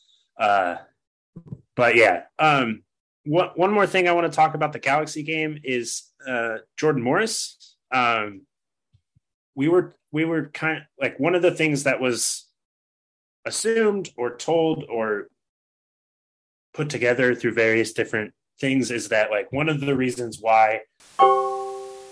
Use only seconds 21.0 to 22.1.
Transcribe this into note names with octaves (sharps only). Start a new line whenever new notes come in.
G4 C5 G5 C#6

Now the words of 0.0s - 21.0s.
Uh, but yeah, um, one one more thing I want to talk about the Galaxy game is uh, Jordan Morris. Um, we were we were kind of like one of the things that was assumed or told or put together through various different things is that like one of the reasons why